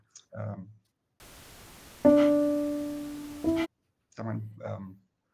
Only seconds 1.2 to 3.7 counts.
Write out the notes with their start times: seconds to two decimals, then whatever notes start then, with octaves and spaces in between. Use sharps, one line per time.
2.05 D4
3.44 E4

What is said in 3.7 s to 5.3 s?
man, ähm,